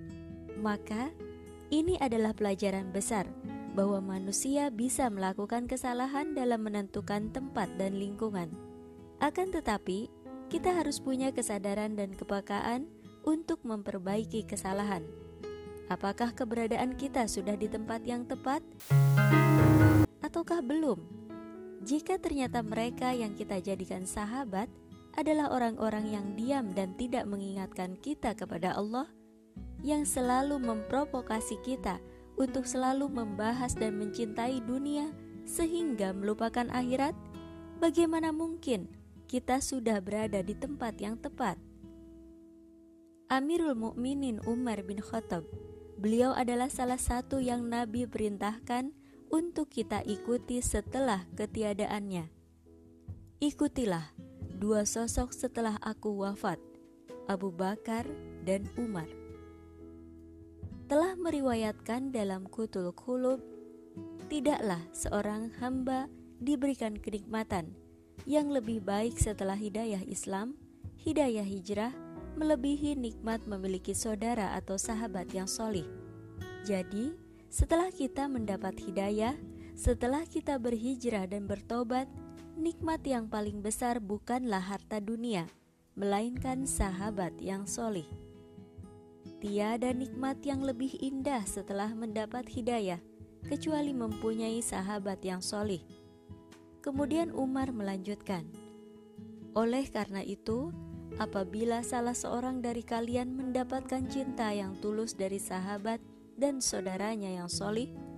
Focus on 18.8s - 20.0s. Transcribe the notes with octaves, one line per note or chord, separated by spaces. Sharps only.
C#3
G#3 F6 G6
D#4 F4 G#4 E5
D#2 A2
F#1 G#2 F#6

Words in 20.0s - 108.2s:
ataukah belum? Jika ternyata mereka yang kita jadikan sahabat adalah orang-orang yang diam dan tidak mengingatkan kita kepada Allah, yang selalu memprovokasi kita untuk selalu membahas dan mencintai dunia sehingga melupakan akhirat, bagaimana mungkin kita sudah berada di tempat yang tepat? Amirul Mukminin Umar bin Khattab, beliau adalah salah satu yang Nabi perintahkan untuk kita ikuti setelah ketiadaannya. Ikutilah dua sosok setelah aku wafat, Abu Bakar dan Umar telah meriwayatkan dalam kutul kulub, tidaklah seorang hamba diberikan kenikmatan yang lebih baik setelah hidayah Islam, hidayah hijrah, melebihi nikmat memiliki saudara atau sahabat yang solih. Jadi, setelah kita mendapat hidayah, setelah kita berhijrah dan bertobat, nikmat yang paling besar bukanlah harta dunia, melainkan sahabat yang solih. Tiada nikmat yang lebih indah setelah mendapat hidayah, kecuali mempunyai sahabat yang solih. Kemudian Umar melanjutkan, "Oleh karena itu, apabila salah seorang dari kalian mendapatkan cinta yang tulus dari sahabat dan saudaranya yang solih,